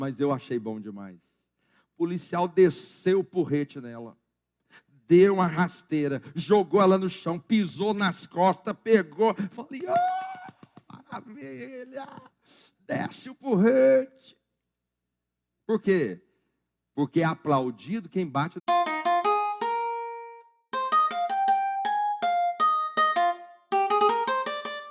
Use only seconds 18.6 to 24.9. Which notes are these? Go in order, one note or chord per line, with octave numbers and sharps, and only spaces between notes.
F4
D#4
F4
G#4
A#4
C5
D#5
F5
G5
G5
G#5
F5
D#5
D#5
F4
G4
G#4
G#4
A#4
C5
D5
D5